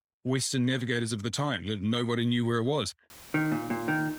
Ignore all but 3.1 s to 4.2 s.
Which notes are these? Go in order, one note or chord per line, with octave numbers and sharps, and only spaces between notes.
D#3
A#2
A#2
D#3